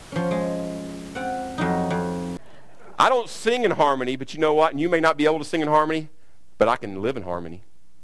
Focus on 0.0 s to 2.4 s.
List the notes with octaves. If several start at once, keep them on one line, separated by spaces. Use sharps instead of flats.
F3 C#4
G#3
C4 F4 F#5
F2 F#3 D#4
F2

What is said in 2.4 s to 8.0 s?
I don't sing in harmony, but you know what? And you may not be able to sing in harmony, but I can live in harmony.